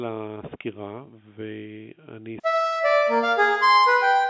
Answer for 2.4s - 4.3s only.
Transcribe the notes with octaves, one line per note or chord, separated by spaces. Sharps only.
E5
D5
A#3
F5
G#4
C6
B4
G5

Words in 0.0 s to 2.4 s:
הסקירה, ואני